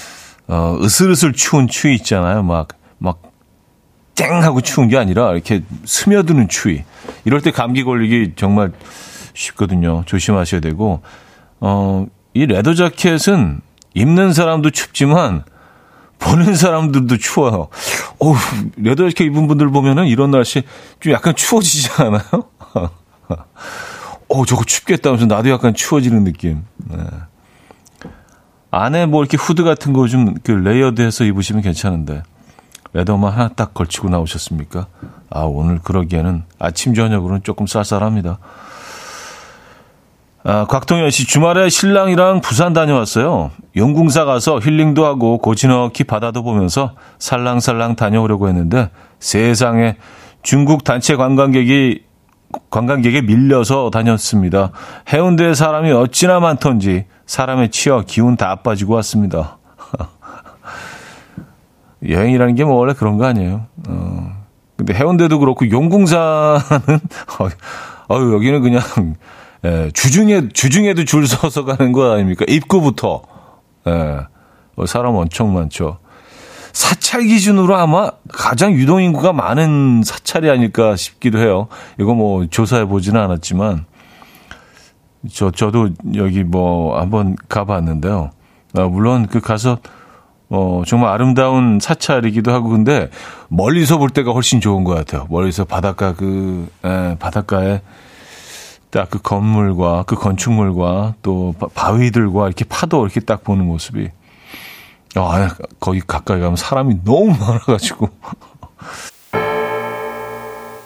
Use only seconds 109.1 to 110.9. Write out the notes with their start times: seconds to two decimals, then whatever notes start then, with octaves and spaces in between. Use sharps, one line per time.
109.33 A#1 A4